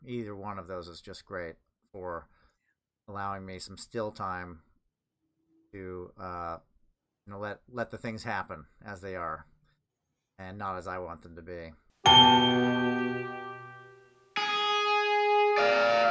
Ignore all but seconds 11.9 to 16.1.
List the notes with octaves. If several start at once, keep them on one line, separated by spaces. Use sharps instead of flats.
B2 G4 G5 A5 G7
G#4
D5 F5